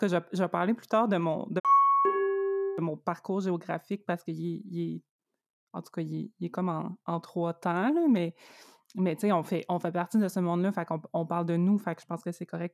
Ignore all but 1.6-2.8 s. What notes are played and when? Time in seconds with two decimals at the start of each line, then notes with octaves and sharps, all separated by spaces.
1.65 C#6
2.05 G4